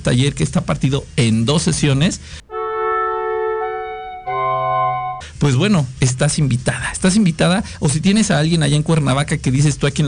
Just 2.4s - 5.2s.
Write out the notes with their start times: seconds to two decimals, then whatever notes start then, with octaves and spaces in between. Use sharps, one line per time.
2.51 F#4 A4
3.60 F#5
4.27 C3 F#5 C6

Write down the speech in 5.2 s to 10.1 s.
pues bueno, estás invitada. Estás invitada o si tienes a alguien allá en Cuernavaca que dices tú aquí en